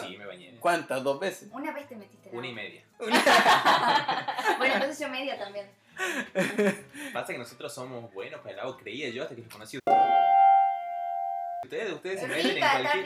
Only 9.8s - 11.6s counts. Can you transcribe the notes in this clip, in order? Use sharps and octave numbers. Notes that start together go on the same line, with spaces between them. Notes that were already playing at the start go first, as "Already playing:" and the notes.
F5 G5